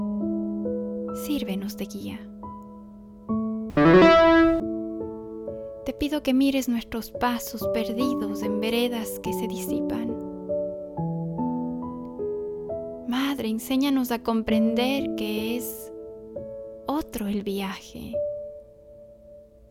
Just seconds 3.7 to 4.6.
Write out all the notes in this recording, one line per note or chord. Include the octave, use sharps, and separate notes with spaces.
D3
E3
F#3
E4